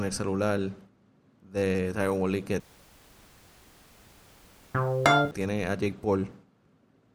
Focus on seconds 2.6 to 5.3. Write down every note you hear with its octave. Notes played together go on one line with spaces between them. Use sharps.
C3
D3 F5